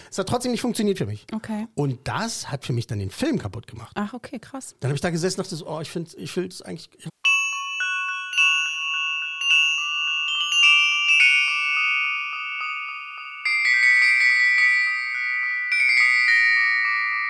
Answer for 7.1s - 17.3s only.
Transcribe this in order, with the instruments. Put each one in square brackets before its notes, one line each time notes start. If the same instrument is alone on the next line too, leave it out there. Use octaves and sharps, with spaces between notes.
[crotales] C#6 E7 F#7
C#6
F#6
F#6
F7
C#6 E7 F#7
F#6
F#6
F#6
F7
F#6 E7 F#7
D6
F#6
G7
D6
F#7
F7
D6 D7 E7
D6
E7
F#6 C#7 D#7
D6
D#6
D#6
D#6
D#6
D#6
D#6
D#6 C7 D7
B6 C#7
G6
B6 C#7
C#7
D#6 C7 D7
B6 C#7
D#6
B6
D#6 B6 C#7
D#6
F#6
D#6
F#6 D7
C#7
C7
D#6 B6 C#7
F#6 A#6
D6
D6
D6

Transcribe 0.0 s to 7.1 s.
Es hat trotzdem nicht funktioniert für mich. Okay. Und das hat für mich dann den Film kaputt gemacht. Ach, okay, krass. Dann habe ich da gesessen und dachte, so, oh, ich finde, ich will das eigentlich,